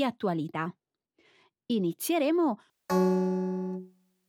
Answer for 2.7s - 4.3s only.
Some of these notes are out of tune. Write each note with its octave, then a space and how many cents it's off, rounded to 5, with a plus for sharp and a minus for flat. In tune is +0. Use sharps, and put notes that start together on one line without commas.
F#3 +0 D4 -40 C#5 +0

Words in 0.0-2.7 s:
attualità. Inizieremo